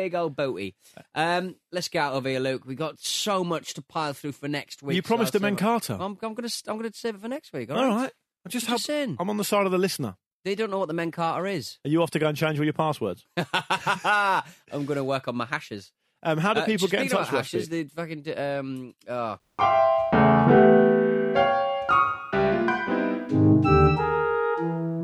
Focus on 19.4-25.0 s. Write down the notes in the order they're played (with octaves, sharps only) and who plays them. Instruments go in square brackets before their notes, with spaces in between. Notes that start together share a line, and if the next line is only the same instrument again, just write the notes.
[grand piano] E5 F5 G5 C6 D6
E2 C#3 A3
E3 A3 B3 G4
C#5 F5 G5
C#6 D#6 F6
[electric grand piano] C#2 G3 G4 E5 F#6
G#3 A#3 F4
F#5 B5 C6 F#6 G6 D7
G3 B3 C4 D#4 E4
[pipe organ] G#2 C3 D#3 G#3
D#2 D3 G4 E6
G#4 A#4
E3